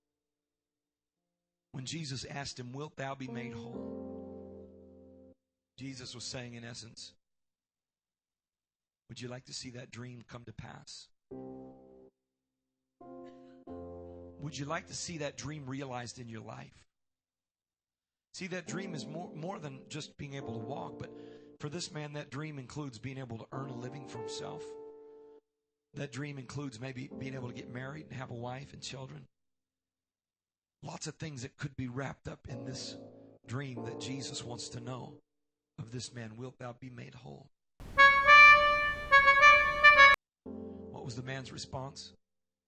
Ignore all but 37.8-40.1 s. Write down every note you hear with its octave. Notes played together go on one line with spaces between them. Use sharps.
C#5
D5
C#5
C#5
D5
D5
C#5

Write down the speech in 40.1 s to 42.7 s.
What was the man's response?